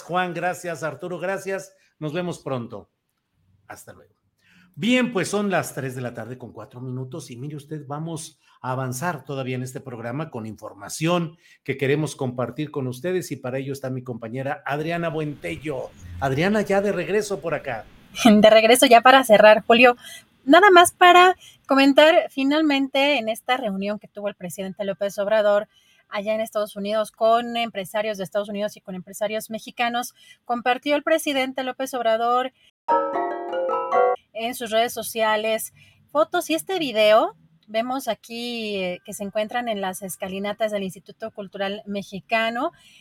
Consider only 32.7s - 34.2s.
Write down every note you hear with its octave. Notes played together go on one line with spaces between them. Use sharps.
D#4 A#4 C#5 D5 G#5 A#5
E4 F4 G4 F5 G#5
D5
C5 G#5
A#4 G#5 B5
G4 B4 C#5 F5 F#5 C#6